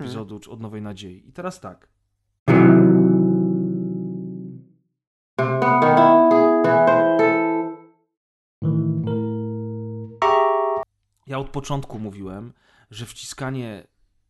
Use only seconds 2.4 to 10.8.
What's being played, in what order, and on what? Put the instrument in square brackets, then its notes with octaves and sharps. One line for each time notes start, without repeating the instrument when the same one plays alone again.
[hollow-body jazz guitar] C3 D#3 E3 F#3
[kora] C3
B3
D#3
E4
G#4
E3
C5
A4
[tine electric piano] A2 D#3 E3
A2 A#4
G4 G#4 E5 A#5 C#6 D6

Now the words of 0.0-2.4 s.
epizodu, od Nowej Nadziei. I teraz tak.